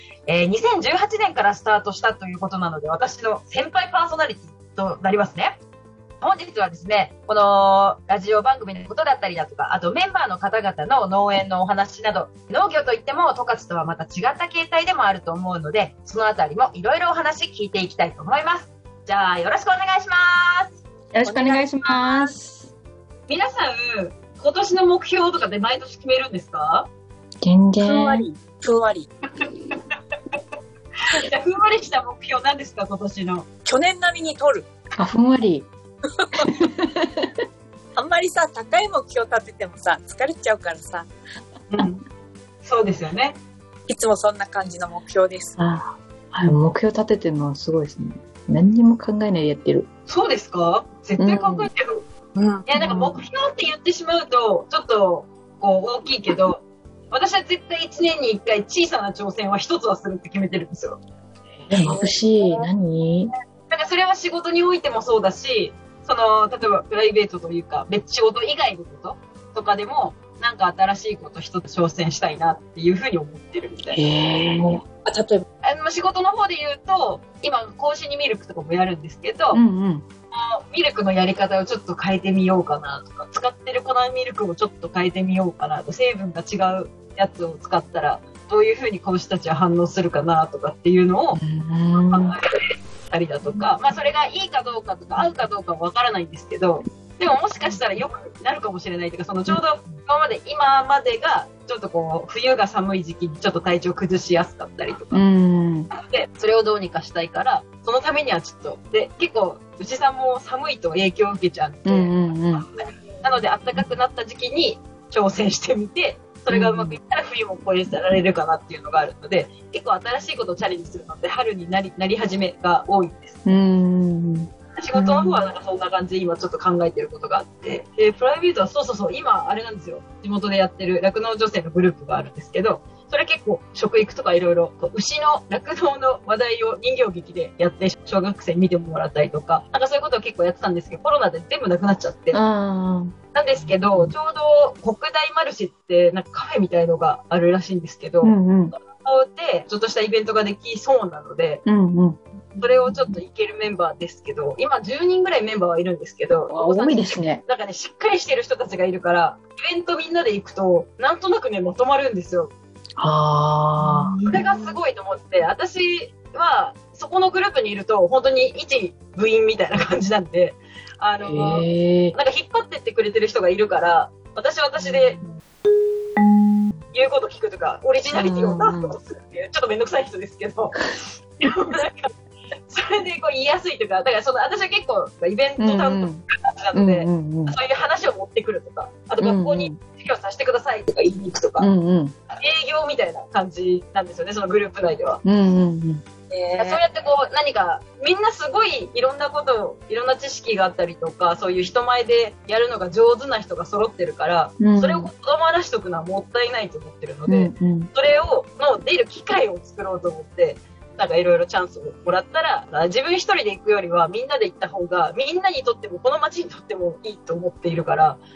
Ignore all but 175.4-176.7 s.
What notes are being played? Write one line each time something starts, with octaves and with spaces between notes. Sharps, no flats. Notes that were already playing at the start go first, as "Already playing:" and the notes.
G#4
G#3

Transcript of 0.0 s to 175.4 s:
えー2018年からスタートしたということなので、私の先輩パーソナリティとなりますね。本日はですね、このラジオ番組のことだったりだとか、あとメンバーの方々の農園のお話など、農業といっても十勝とはまた違った形態でもあると思うので、そのあたりもいろいろお話聞いていきたいと思います。じゃあ、よろしくお願いします。よろしくお願いします。皆さん、今年の目標とかで毎年決めるんですか？全然。ふんわり、ふんわり。じゃあ、ふんわりした目標なんですか、今年の？去年並みに取る。あ、ふんわり。あんまりさ、高い目標立ててもさ、疲れちゃうからさ、うん。そうですよね。いつもそんな感じの目標です。ああ、目標立ててるのはすごいですね。何にも考えないでやってる。そうですか？絶対考えてる。うん。いや、なんか目標って言ってしまうと、ちょっと、こう、大きいけど、私は絶対1年に1回小さな挑戦は1つはするって決めてるんですよ。え、眩しい。何？だからそれは仕事においてもそうだし、その、例えばプライベートというか、別仕事以外のこととかでも、なんか新しいこと一つ挑戦したいなっていうふうに思ってるみたいな。ええあ例えば、あの仕事の方で言うと、今、更新にミルクとかもやるんですけど、うんうん。ミルクのやり方をちょっと変えてみようかなとか、使ってる粉ミルクをちょっと変えてみようかなと、成分が違うやつを使ったら、どういうふうに子牛たちは反応するかなとかっていうのを考うんえたりだとか、まあそれがいいかどうかとか合うかどうかはわからないんですけど、でももしかしたら良くなるかもしれないというか、そのちょうど今まで、今までがちょっとこう、冬が寒い時期にちょっと体調崩しやすかったりとか、うん。で、それをどうにかしたいから、そのためにはちょっと、で、結構、牛さんも寒いと影響を受けちゃうんで、うんうんうん。なので暖かくなった時期に挑戦してみて、それがうまくいったら冬も超えられるかなっていうのがあるので、結構新しいことをチャレンジするのって春になり、なり始めが多いんです。うん。仕事の方はなんかそんな感じで今ちょっと考えてることがあって、で、プライベートはそうそうそう、今あれなんですよ。地元でやってる酪農女性のグループがあるんですけど、それ結構食育とかいろいろ、牛の酪農の話題を人形劇でやって小学生に見てもらったりとか、なんかそういうことを結構やってたんですけど、コロナで全部なくなっちゃって。あなんですけど、ちょうど国大マルシェってなんかカフェみたいのがあるらしいんですけど、あ。うんうん。でちょっとしたイベントができそうなので、うんうん。それをちょっといけるメンバーですけど、今10人ぐらいメンバーはいるんですけど、あ多いですね。なんかね、しっかりしてる人たちがいるから、イベントみんなで行くと、なんとなくね、まとまるんですよ。あそれがすごいと思って、私は、そこのグループにいると、本当に一部員みたいな感じなんで、ああ。の、へえ。なんか引っ張ってってくれてる人がいるから、私は私で